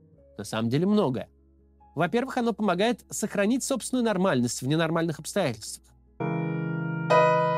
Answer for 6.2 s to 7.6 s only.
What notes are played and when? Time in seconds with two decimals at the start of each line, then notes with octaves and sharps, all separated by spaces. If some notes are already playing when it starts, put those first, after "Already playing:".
Already playing: C#3 E3 G#3 A#4
7.10 B4 D#5